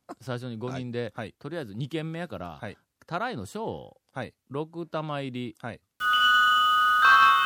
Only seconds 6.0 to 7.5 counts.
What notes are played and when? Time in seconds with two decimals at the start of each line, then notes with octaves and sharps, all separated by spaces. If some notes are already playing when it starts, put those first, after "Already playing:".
Already playing: D#6 F#6
6.13 F#7
7.02 C#6 E6 G6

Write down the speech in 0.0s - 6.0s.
最初に5人で、はいとりあえず2軒目やから、はい。たらいの小はい。6玉入り、はい。